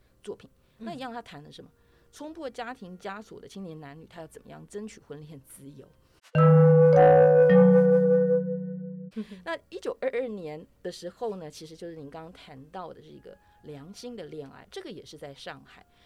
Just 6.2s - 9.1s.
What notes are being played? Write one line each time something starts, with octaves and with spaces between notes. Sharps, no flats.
D#3 B4 E6
C#5 F#5
F#3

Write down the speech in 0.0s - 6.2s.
作品。那一样，他谈的什么？冲破家庭枷锁的青年男女，他要怎么样争取婚恋自由？